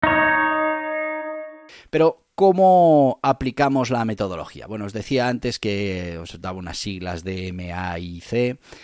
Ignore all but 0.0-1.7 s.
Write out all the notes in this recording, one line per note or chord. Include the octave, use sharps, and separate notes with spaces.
D#4 C#5